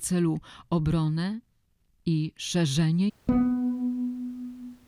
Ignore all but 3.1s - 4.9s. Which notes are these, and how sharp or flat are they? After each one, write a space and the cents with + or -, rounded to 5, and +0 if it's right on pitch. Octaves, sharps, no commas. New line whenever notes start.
B3 +10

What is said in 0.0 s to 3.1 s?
celu obronę i szerzenie